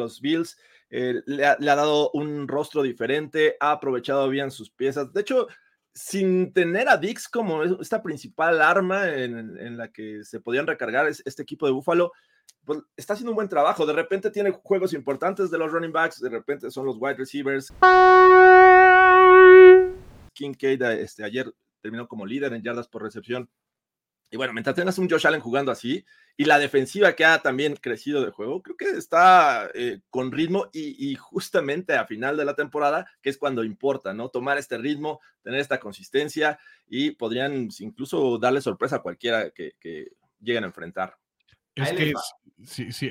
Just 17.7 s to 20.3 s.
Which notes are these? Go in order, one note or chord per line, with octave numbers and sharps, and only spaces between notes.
F#4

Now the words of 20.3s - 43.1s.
Kincaid este, ayer terminó como líder en yardas por recepción. Y bueno, mientras tengas un Josh Allen jugando así y la defensiva que ha también crecido de juego, creo que está eh, con ritmo y, y justamente a final de la temporada, que es cuando importa, ¿no? Tomar este ritmo, tener esta consistencia y podrían incluso darle sorpresa a cualquiera que, que lleguen a enfrentar. Es que, sí, sí,